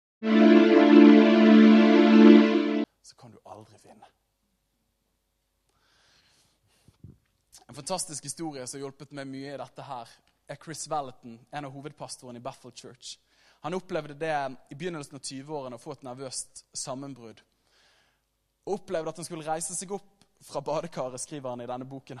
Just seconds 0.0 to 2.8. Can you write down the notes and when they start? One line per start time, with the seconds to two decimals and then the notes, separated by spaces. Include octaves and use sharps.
0.21 A3 D4 E4 F4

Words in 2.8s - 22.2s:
så kan du aldri vinne. En fantastisk historie som har hjulpet meg mye i dette, her, er Chris Valleton, en av hovedpastorene i Bethel Church. Han opplevde det i begynnelsen av 20-årene å få et nervøst sammenbrudd. Og opplevde at han skulle reise seg opp fra badekaret, skriver han i denne boken